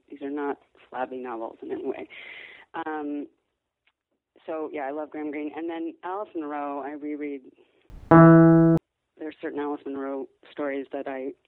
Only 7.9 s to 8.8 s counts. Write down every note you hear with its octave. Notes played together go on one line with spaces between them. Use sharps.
E3